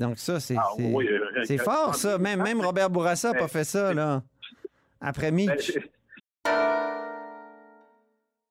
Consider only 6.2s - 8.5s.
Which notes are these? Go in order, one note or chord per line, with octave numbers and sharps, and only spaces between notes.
A3 B3 D4 A#4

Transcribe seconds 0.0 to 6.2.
Donc ça, c'est Ah, oui, euh, euh, fort, ça. Même, même Robert Bourassa n'a pas fait ça, là. Après Ben, Mitch.